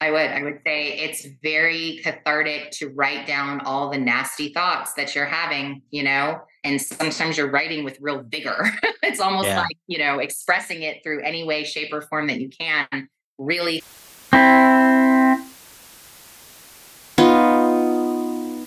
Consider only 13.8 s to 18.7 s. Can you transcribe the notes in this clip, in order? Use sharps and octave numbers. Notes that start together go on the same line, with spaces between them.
C4 E4
B3 D#4 F4